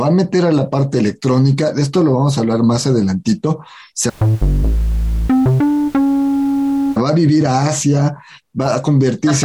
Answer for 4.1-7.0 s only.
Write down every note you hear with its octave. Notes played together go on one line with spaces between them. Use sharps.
A2
G1
A1
C4
C3
D4
C#4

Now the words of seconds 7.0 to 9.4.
va a vivir a Asia, va a convertirse